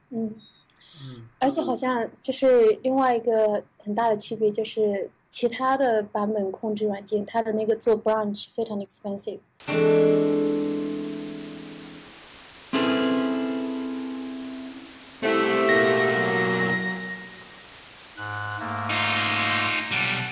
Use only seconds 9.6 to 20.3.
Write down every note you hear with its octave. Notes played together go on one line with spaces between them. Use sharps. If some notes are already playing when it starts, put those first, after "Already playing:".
E3 G#3 A3 C4 D4
C4 C#4 E4 G#4 A4 B4
A3 C4 E4 G4 E5
B2 A#3 A#6
F#3
G#2 F#6
G#2 A3 A#3
D#4 F4
B1 G3 F#5 A5